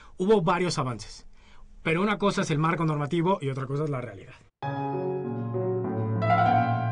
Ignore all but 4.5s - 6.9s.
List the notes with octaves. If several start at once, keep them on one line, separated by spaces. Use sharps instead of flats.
C#3 G#5
F#3
A#2
F#3
A2
F3
E5
F5
F#5
A#2 G5